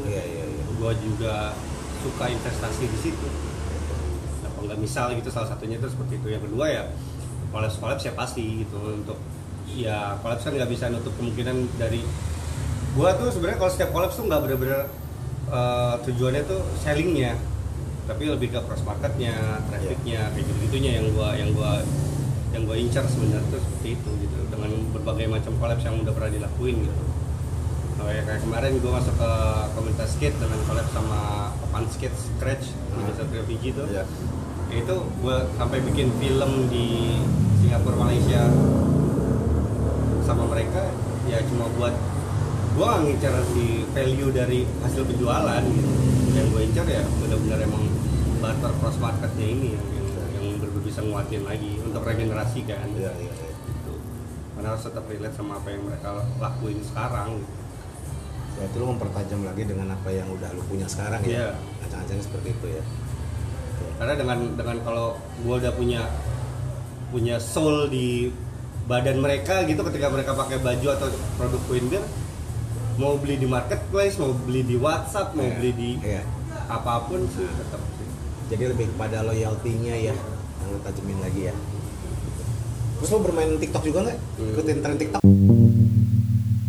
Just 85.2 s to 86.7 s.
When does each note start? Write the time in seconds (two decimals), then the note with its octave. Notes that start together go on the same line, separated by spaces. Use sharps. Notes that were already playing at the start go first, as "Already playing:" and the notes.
85.24 G2
85.49 A#2